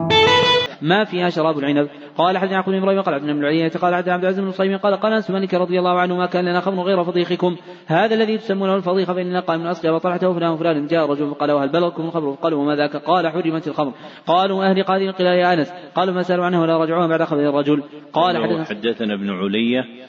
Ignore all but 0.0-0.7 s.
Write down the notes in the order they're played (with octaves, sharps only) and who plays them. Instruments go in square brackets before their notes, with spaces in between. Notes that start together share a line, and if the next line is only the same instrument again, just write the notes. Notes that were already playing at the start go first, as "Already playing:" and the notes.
Already playing: [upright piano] E3
[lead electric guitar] A4
B4
B4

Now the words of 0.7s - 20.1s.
ما فيها شراب العنب؟ قال حدثني يعقوب بن إبراهيم قال عبد بن العلية قال عبد العزيز بن صيم قال قال أنس مالك رضي الله عنه ما كان لنا خمر غير فضيخكم. هذا الذي تسمونه الفضيخ فاننا قال من اصلها وطلحته فلان وفلان جاء رجل فقال وهل بلغكم الخمر؟ قالوا وما ذاك؟ قال حرمت الخمر. قالوا أهل قادم قال يا أنس. قالوا ما سألوا عنه ولا رجعوها بعد خبر الرجل. قال حدثنا, حدثنا ابن علية